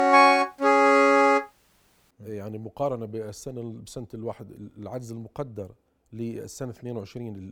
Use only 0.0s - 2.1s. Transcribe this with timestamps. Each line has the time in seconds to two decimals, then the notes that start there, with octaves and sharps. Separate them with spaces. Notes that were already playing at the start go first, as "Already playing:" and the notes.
Already playing: C#4 F#4
0.13 G#5 C#6
0.61 C#4 G#4